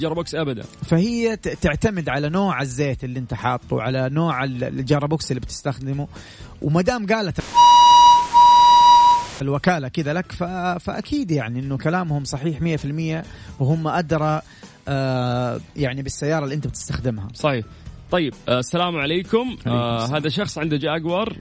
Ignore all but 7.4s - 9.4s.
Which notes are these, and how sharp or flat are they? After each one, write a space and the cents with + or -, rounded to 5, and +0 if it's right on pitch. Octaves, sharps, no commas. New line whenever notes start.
B5 -40
B5 -40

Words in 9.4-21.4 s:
الوكالة كذا لك. فأكيد يعني إنه كلامهم صحيح 100% وهم أدرى آه يعني بالسيارة اللي أنت بتستخدمها صحيح طيب آه السلام عليكم. آه. هذا شخص عنده جاكور